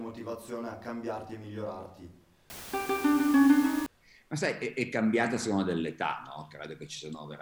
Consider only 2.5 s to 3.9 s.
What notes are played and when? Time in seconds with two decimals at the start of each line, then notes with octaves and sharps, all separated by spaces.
2.73 G4
2.89 G4
3.04 D4
3.20 D4
3.34 C#4
3.49 D4
3.64 D#4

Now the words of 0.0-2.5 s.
motivazione a cambiarti e migliorarti?